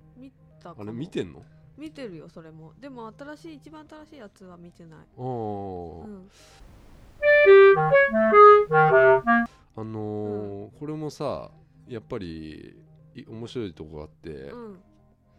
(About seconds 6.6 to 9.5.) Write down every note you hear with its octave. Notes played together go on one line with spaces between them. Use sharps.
D5
G4
D#3
C#5
A3
G#4
D#3
C3
A#3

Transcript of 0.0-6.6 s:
見たかあもれ見てんの？見てるよそれも。でも新しい一番新しいやつは見てない。あうー、ん。